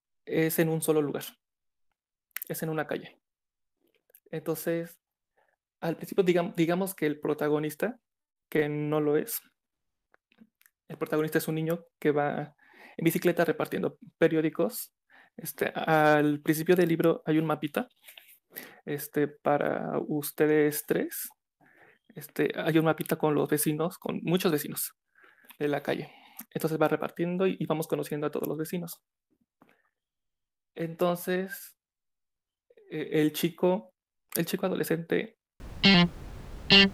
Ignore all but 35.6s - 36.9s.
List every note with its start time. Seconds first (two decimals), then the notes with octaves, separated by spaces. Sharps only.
35.85 G3
35.94 F3
36.72 G3